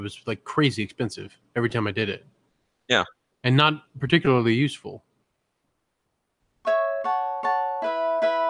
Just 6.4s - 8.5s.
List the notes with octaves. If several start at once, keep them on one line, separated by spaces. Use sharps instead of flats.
C#5 E5 C#6
C#5 F#5 A5
C#5 F#5 A5
E4 B4 E5
E4 B4 E5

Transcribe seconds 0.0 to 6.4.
it was like crazy expensive every time I did it. Yeah. And not particularly useful.